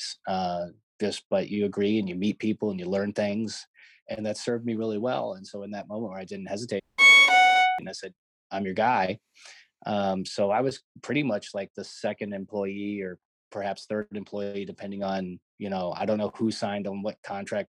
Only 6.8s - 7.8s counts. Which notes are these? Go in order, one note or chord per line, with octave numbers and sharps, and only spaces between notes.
C#6
F#5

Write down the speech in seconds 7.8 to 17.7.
and i said i'm your guy um so i was pretty much like the second employee or perhaps third employee depending on you know i don't know who signed on what contract